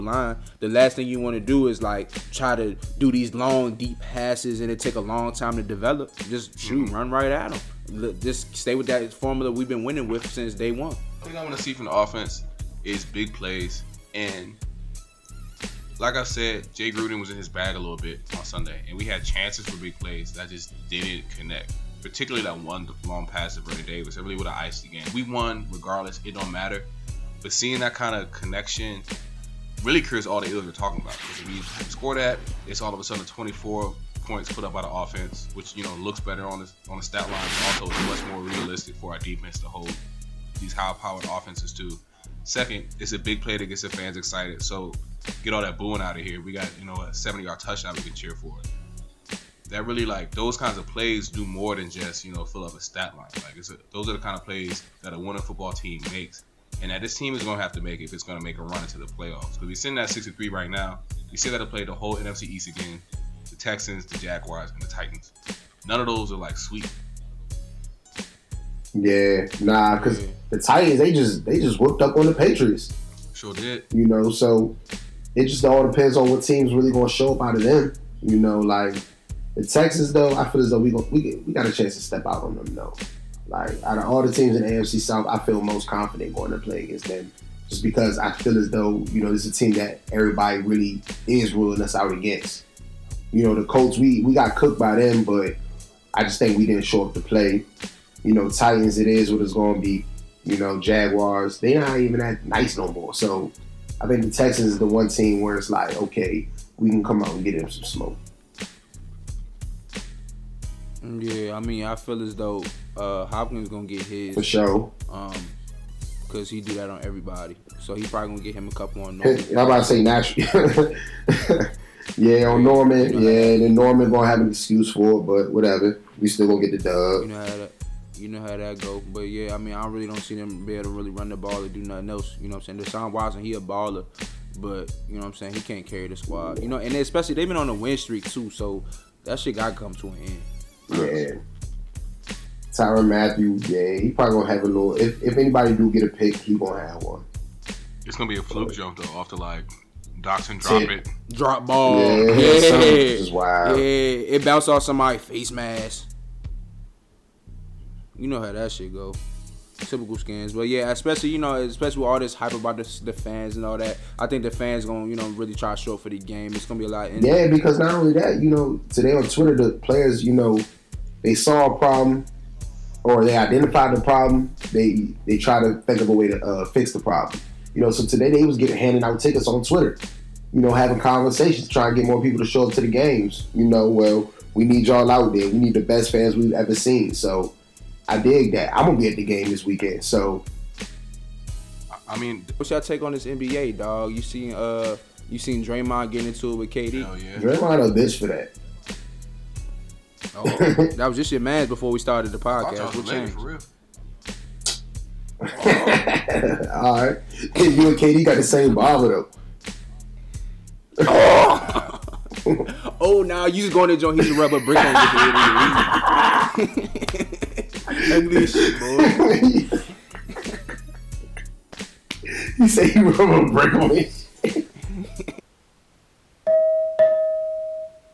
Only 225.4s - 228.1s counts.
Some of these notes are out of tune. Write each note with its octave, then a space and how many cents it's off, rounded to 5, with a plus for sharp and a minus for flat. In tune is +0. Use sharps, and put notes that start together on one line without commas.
D#5 +40
D#5 +30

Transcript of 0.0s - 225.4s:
line. The last thing you want to do is like try to do these long, deep passes and it take a long time to develop. Just shoot, mm-hmm. run right at them. Just stay with that formula we've been winning with since day one. The thing I want to see from the offense is big plays. And like I said, Jay Gruden was in his bag a little bit on Sunday, and we had chances for big plays that just didn't connect. Particularly that one long pass to Vernon Davis. It really would have iced the game. We won regardless. It don't matter. But seeing that kind of connection really cures all the ills we're talking about. Because if we score that, it's all of a sudden 24 points put up by the offense, which you know looks better on the on the stat line. but Also, is much more realistic for our defense to hold these high-powered offenses too. Second, it's a big play that gets the fans excited. So get all that booing out of here. We got you know a 70-yard touchdown we can cheer for. That really like those kinds of plays do more than just you know fill up a stat line. Like it's a, those are the kind of plays that a winning football team makes, and that this team is gonna have to make if it's gonna make a run into the playoffs. Because we're sitting at 63 right now. We still got to play the whole NFC East again: the Texans, the Jaguars, and the Titans. None of those are like sweet. Yeah, nah, because the Titans they just they just whooped up on the Patriots. Sure did. You know, so it just all depends on what team's really going to show up out of them. You know, like the Texans though, I feel as though we go, we get, we got a chance to step out on them though. Like out of all the teams in the AFC South, I feel most confident going to play against them, just because I feel as though you know this is a team that everybody really is ruling us out against. You know, the Colts we we got cooked by them, but I just think we didn't show up to play. You know, Titans it is what it's going to be. You know, Jaguars they're not even that nice no more. So I think the Texans is the one team where it's like, okay, we can come out and get them some smoke. Yeah, I mean, I feel as though uh, Hopkins gonna get his For sure. um because he do that on everybody. So he probably gonna get him a couple on I'm about to say natural. yeah, on Norman. Yeah, and then Norman gonna have an excuse for it, but whatever. We still gonna get the You dub. know how that you know how that go. But yeah, I mean, I really don't see them be able to really run the ball or do nothing else. You know what I'm saying? Deshaun Watson, he a baller, but you know what I'm saying? He can't carry the squad. You know, and especially they've been on a win streak too, so that shit got to come to an end. Yeah. Tyrann Mathieu, yeah, he probably gonna have a little. If, if anybody do get a pick, he gonna have one. It's gonna be a fluke jump though, off the like Dotson drop Yeah. it. Drop ball. Yeah, Yeah, something just wild. Yeah, it bounced off somebody's face mask. You know how that shit go. Typical skins, but yeah, especially you know, especially with all this hype about the, the fans and all that. I think the fans gonna you know really try to show for the game. It's gonna be a lot. Yeah, because not only that, you know, today on Twitter, the players, you know, they saw a problem or they identify the problem. They they try to think of a way to uh, fix the problem. You know, so today they was getting handing out tickets on Twitter. You know, having conversations, trying to get more people to show up to the games. You know, well, we need y'all out there. We need the best fans we've ever seen. So I dig that. I'm gonna be at the game this weekend. So I- I mean, What's your take on this NBA, dog? You seen uh you seen Draymond getting into it with KD? hell yeah. Draymond a bitch for that. Oh, that was just your man before we started the podcast. What changed? for real. All right, you and KD got the same barber though. Oh, now you just going to join? He's should rub a brick on your head. Ugly shit, boy. He said he rub a brick on his shit.